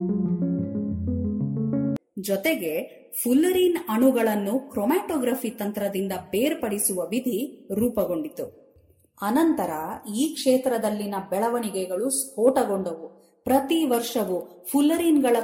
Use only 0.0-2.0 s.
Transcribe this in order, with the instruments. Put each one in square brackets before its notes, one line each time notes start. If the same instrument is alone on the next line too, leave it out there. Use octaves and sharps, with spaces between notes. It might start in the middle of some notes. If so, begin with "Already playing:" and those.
Already playing: [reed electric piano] F#3 F4
G#3
F3
C#4
G#2
G#3
F2
B3
G#3
C#3
A3
C#4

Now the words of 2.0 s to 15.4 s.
ಜೊತೆಗೆ ಫುಲ್ಲರಿನ್ ಅಣುಗಳನ್ನು ಕ್ರೊಮ್ಯಾಟೋಗ್ರಫಿ ತಂತ್ರದಿಂದ ಬೇರ್ಪಡಿಸುವ ವಿಧಿ ರೂಪುಗೊಂಡಿತು. ಅನಂತರ ಈ ಕ್ಷೇತ್ರದಲ್ಲಿನ ಬೆಳವಣಿಗೆಗಳು ಸ್ಫೋಟಗೊಂಡವು. ಪ್ರತಿ ವರ್ಷವೂ ಫುಲ್ಲರಿನ್ಗಳ